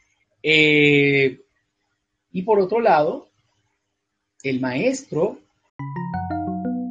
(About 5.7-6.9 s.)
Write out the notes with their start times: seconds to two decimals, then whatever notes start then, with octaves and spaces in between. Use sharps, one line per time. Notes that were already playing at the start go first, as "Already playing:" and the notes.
5.79 C#3 B5
5.96 F3 A#5
6.14 F#2 F#5
6.30 D#4 F5
6.47 F#3
6.65 B3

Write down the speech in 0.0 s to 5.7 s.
Eh, y por otro lado, el maestro